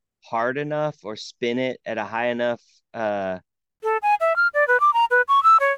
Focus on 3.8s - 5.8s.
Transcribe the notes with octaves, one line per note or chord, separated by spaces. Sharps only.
A4
G#5
E5
F6
D5
B4
D6
A#5
B4
C#6
E6
C#5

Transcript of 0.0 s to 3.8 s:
hard enough or spin it at a high enough uh